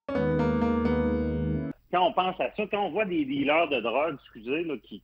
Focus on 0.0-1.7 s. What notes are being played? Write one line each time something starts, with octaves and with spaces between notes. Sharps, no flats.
C#4
D#2 D#3 G#3 B3
A#3
A#3
D#2 D#3 G#3 B3
C#4 E4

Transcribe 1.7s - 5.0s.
quand on pense à ça, quand on voit des dealers de drogue, excusez, là, qui,